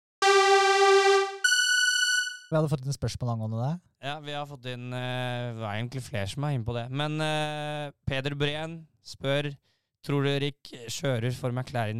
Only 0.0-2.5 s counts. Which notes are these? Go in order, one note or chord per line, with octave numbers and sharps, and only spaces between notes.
G4
F#6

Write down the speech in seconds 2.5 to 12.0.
vi hadde fått inn spørsmål angående det. Ja, vi har fått inn uh, Det er egentlig flere som er inne på det. Men uh, Peder Breen spør Tror du Rick kjører for McLaren